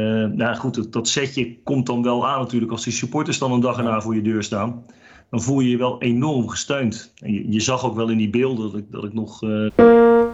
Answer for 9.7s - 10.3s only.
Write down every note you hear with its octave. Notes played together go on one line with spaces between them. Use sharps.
A#3